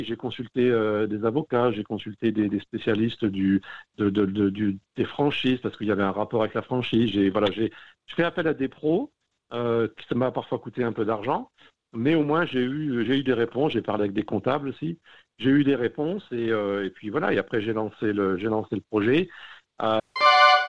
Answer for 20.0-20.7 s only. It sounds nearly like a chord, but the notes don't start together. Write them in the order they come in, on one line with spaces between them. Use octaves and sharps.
C6 D5 F#5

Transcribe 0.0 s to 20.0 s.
J'ai consulté euh, des avocats, j'ai consulté des, spécialistes du, de, de, de, du, des franchises parce qu'il y avait un rapport avec la franchise. J'ai voilà, j'ai fait appel à des pros. Euh, ça m'a parfois coûté un peu d'argent, mais au moins j'ai eu j'ai eu des réponses. J'ai parlé avec des comptables aussi. J'ai eu des réponses et, euh, et puis voilà. Et après j'ai lancé le j'ai lancé le projet.